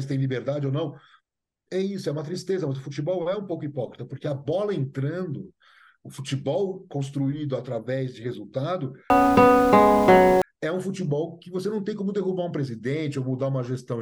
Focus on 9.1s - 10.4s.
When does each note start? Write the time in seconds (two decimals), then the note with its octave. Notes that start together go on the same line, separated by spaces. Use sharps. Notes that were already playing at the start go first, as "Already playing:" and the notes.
Already playing: B3 C#4
9.37 B3
9.73 G#3
10.08 F#3